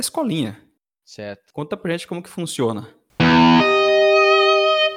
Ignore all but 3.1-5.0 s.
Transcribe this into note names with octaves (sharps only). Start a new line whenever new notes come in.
E2
G4 D#5